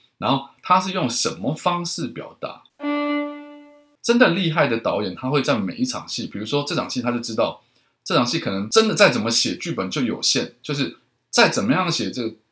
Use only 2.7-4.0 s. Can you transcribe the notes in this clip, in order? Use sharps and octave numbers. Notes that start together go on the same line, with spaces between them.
D4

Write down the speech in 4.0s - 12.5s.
真的厉害的导演，他会在每一场戏，比如说这场戏，他就知道。这场戏可能真的再怎么写剧本就有限，就是再怎么样写这个